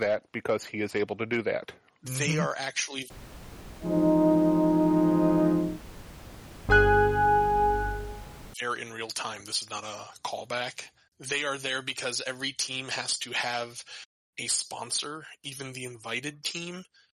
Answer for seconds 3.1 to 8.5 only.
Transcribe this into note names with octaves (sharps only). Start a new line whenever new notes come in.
E3 F3 G#3 C4 D#4
G1 G#4 G#5 F#6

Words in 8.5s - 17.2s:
there in real time. This is not a callback. They are there because every team has to have a sponsor, even the invited team.